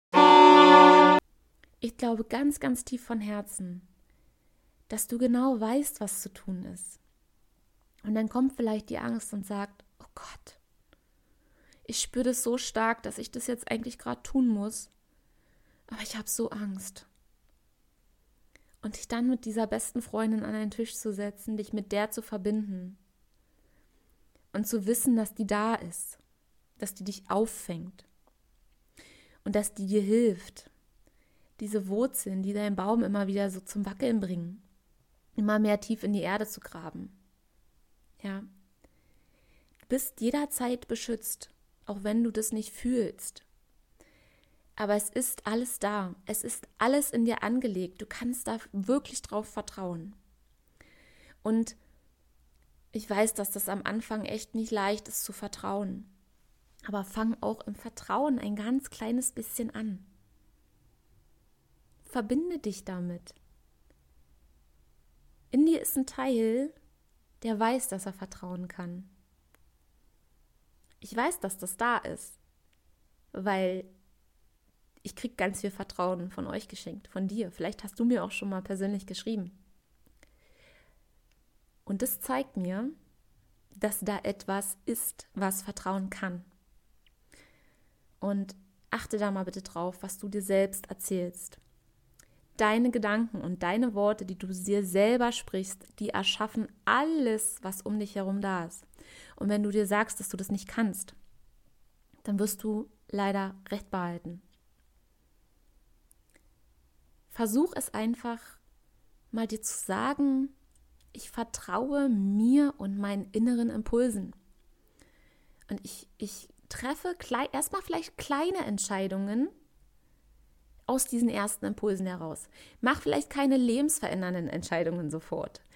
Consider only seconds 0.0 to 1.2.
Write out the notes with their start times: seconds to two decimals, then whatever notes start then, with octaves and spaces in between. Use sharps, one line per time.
0.14 F#3 D4